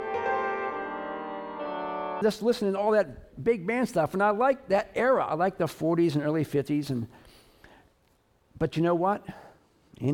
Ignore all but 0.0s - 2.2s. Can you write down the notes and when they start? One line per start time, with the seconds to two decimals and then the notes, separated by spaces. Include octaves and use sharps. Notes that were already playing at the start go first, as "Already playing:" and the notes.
Already playing: A#2 A3 C4 G4 A4
0.14 A#4
0.26 C5
0.70 D#3 G3 A#3 D4
1.59 F#3 A3 D4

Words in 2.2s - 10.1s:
just listening to all that big band stuff and I like that era. I like the 40s and early 50s and but you know what? It